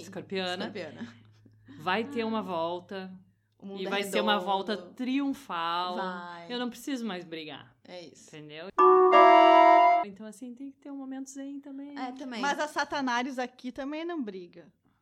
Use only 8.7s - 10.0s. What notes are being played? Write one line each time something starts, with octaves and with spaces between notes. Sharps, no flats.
D#4 F#4 B5 D6
E4 F#4 D5 F5 A#5 B5 D6